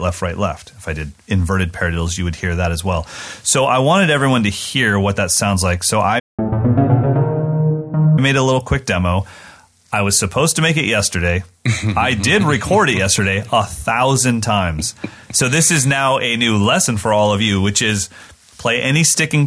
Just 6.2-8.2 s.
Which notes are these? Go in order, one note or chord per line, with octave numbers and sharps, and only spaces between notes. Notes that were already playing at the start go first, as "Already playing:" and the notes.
A2
A2
B2
C#3
B2
C#3
D#3
D#3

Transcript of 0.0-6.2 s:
left, right, left. If I did inverted paradiddles, you would hear that as well. So I wanted everyone to hear what that sounds like. So I